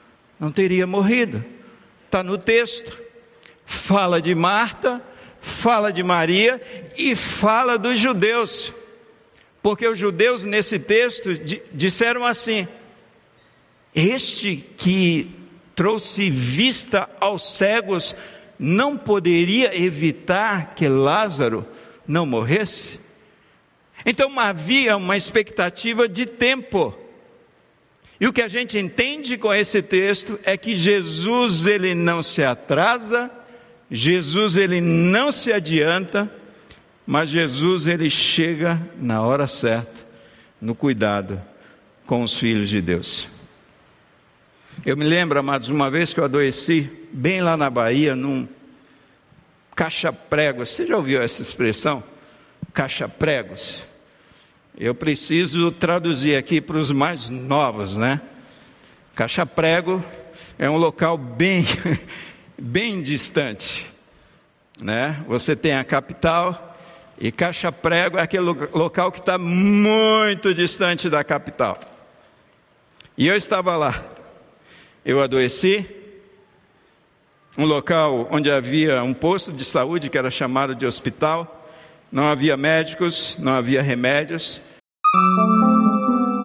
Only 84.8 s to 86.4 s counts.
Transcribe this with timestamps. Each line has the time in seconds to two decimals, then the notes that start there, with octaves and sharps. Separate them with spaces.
85.04 D#6
85.13 F#3 D6 E6
85.37 A3
85.62 C4
85.85 G#3
86.08 B3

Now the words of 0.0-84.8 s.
não teria morrido. Está no texto. Fala de Marta, fala de Maria e fala dos judeus. Porque os judeus nesse texto disseram assim: Este que trouxe vista aos cegos não poderia evitar que Lázaro não morresse? Então havia uma expectativa de tempo. E o que a gente entende com esse texto é que Jesus ele não se atrasa, Jesus ele não se adianta, mas Jesus ele chega na hora certa, no cuidado com os filhos de Deus. Eu me lembro, amados, uma vez que eu adoeci, bem lá na Bahia, num, caixa-pregos. Você já ouviu essa expressão? Caixa-pregos. Eu preciso traduzir aqui para os mais novos, né? Caixa-prego é um local bem, bem distante, né? Você tem a capital e Caixa-prego é aquele local que está muito distante da capital. E eu estava lá. Eu adoeci, um local onde havia um posto de saúde que era chamado de hospital, não havia médicos, não havia remédios.